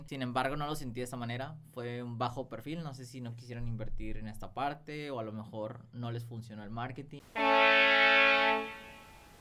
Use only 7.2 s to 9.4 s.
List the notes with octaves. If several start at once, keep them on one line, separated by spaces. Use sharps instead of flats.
A3 C#4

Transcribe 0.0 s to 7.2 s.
Sin embargo, no lo sentí de esta manera. Fue un bajo perfil. No sé si no quisieron invertir en esta parte o a lo mejor no les funcionó el marketing.